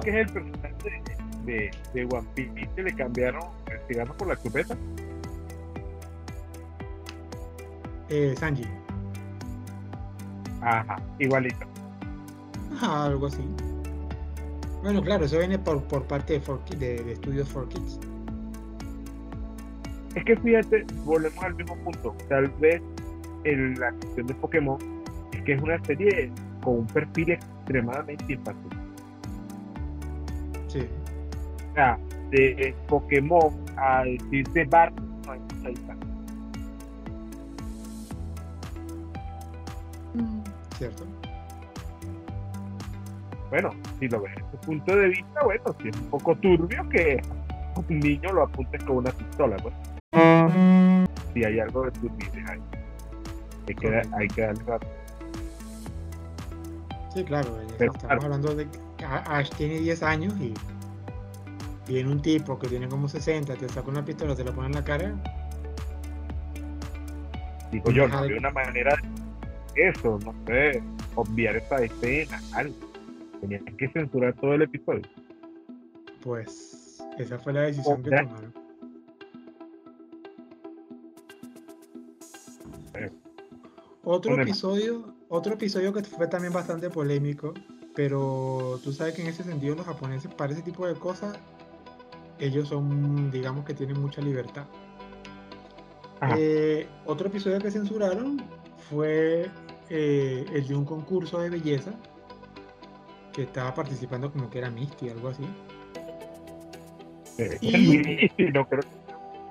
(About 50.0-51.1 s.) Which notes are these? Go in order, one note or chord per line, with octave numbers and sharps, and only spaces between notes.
E3
F#3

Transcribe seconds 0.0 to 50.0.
¿Qué es el personaje de, de, One Piece que le cambiaron, digamos, por la chupeta? Eh, Sanji. Ajá, igualito. Ajá, algo así. Bueno, claro, eso viene por, por parte de, de, de Estudios for Kids. Es que fíjate, volvemos al mismo punto. Tal vez en la cuestión de Pokémon es que es una serie con un perfil extremadamente infantil. Sí. O sea, de Pokémon a decirse Bar, no hay mucha distancia. ¿cierto? Bueno, si lo ves desde ese punto de vista, bueno, si es un poco turbio que un niño lo apuntes con una pistola, pues,